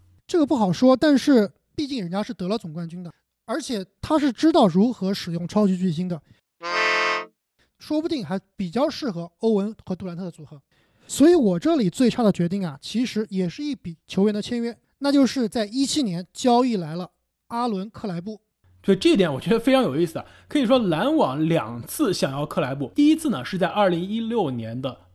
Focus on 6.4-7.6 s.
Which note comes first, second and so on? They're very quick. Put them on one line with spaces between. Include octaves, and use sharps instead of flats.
F3 D#4 A3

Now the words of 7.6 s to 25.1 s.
说不定还比较适合欧文和杜兰特的组合。所以我这里最差的决定啊，其实也是一笔球员的签约，那就是在一七年交易来了阿伦克莱布。所以这点我觉得非常有意思啊，可以说篮网两次想要克莱布，第一次呢是在二零一六年的